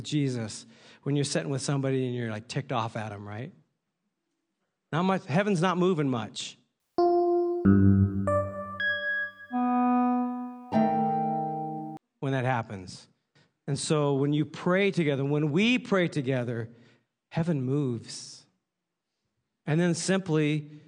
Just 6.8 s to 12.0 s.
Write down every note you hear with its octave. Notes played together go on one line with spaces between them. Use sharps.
F4
G2
D5
G#6
B3
D#3 A3 G5 A#5